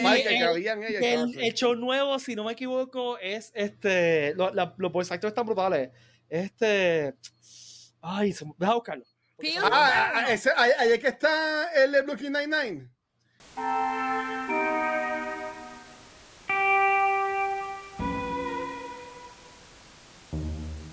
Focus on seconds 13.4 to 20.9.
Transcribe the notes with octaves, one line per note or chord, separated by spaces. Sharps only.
C4 A4 G5 A#5
B3 D#4 G4 A#5 D7
G4
C#4 F4 B4
D#2